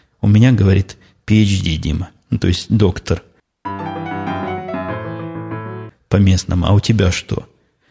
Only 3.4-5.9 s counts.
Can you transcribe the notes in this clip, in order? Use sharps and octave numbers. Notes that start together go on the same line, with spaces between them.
G2 B5
E3 A5
G5
E3
F#5
G2
F#2 G5
F#3 F#5
F#3
E5
F#2
A2 C5
E3
E3
A2
A2
F#3